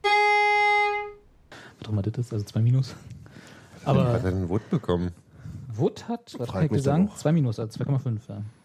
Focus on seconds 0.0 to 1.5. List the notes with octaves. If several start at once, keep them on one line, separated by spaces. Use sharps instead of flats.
G#4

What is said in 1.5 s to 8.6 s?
Was auch immer das ist, also 2 minus. Hat Aber er einen Wood bekommen? Wood hat, was Frag kann ich sagen? 2 minus, also 2,5, ja.